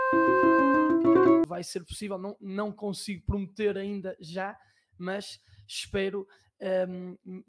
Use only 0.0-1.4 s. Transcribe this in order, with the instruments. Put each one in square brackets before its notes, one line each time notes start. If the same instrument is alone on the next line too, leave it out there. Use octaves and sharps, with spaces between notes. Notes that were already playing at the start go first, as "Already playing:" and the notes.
Already playing: [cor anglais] C5
[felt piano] E4
F#4
E4
C#4
D#4
E4
[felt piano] E4 [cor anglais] C#5
[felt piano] F#4 [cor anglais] C5
[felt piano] E4 [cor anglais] C#5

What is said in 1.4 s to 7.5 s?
vai ser possível, não, não consigo prometer ainda já, mas espero um,